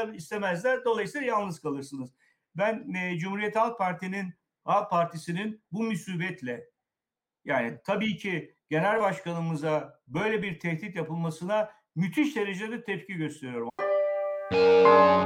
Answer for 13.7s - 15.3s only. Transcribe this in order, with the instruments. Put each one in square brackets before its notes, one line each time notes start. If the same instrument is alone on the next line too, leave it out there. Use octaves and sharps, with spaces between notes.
[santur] G4 D5
[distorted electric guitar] F#2 G#5 [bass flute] A#4
[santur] D4 G#4 [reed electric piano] C6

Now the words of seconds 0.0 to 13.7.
istemezler. Dolayısıyla yalnız kalırsınız. Ben e, Cumhuriyet Halk Parti'nin Halk Partisi'nin bu müsibetle yani tabii ki genel başkanımıza böyle bir tehdit yapılmasına müthiş derecede tepki gösteriyorum.